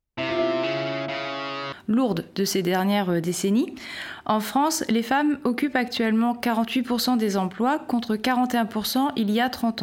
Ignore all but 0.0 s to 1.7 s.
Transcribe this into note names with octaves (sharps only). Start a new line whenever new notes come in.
C3 E4
F4
E4
C#3
C#3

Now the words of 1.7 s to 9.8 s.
lourde de ces dernières euh, décennies. En France, les femmes occupent actuellement 48% des emplois contre 41% il y a 30